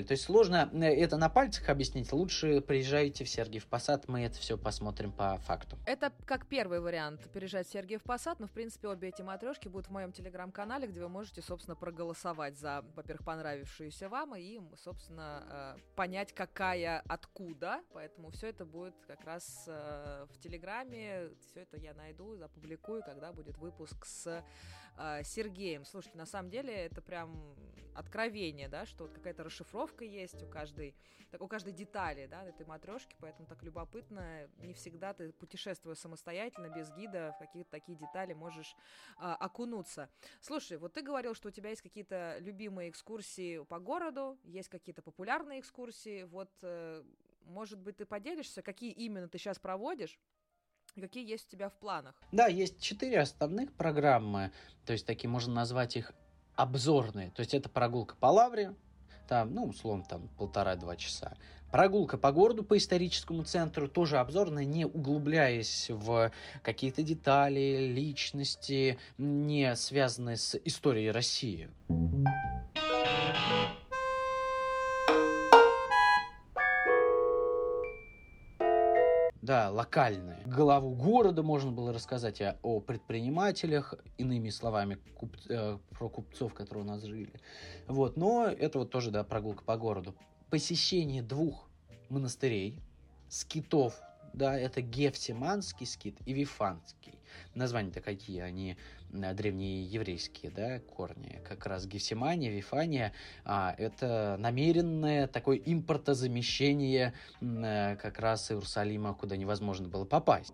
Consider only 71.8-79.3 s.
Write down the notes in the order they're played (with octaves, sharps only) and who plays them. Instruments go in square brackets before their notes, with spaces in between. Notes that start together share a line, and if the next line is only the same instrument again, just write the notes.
[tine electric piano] E2
C#3
G5
B1
[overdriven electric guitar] D#4
[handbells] B4 F#5
[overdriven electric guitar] D#3 D4
D4 G#4
[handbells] A3 B4
[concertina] C5
[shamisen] D#3
A#4
[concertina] G#5 B5
[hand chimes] C5 F#5 D6 G#6 A6 C#7
F4 G#4 A4 B4 C#6
D7
F4 A4 E5 F5 G5
B4 E5 A#6 C7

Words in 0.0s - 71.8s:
То есть сложно э, это на пальцах объяснить, лучше приезжайте в Сергиев Посад, мы это все посмотрим по факту. Это как первый вариант, переезжать в Сергиев Посад, но, в принципе, обе эти матрешки будут в моем телеграм-канале, где вы можете, собственно, проголосовать за, во-первых, понравившуюся вам, и, собственно, э, понять, какая откуда. Поэтому все это будет как раз э, в Телеграме. Все это я найду, опубликую, когда будет выпуск с э, Сергеем. Слушайте, на самом деле это прям откровение, да, что вот какая-то расшифровка есть у каждой, так, у каждой детали, да, этой матрешки, поэтому так любопытно. Не всегда ты, путешествуя самостоятельно, без гида, в какие-то такие детали можешь окунуться. Слушай, вот ты говорил, что у тебя есть какие-то любимые экскурсии по городу, есть какие-то популярные экскурсии. Вот, э, может быть, ты поделишься, какие именно ты сейчас проводишь? Какие есть у тебя в планах? Да, есть четыре основных программы, то есть такие можно назвать их обзорные. То есть это прогулка по Лавре, там, ну, условно, там полтора-два часа. Прогулка по городу, по историческому центру, тоже обзорная, не углубляясь в какие-то детали, личности, не связанные с историей России.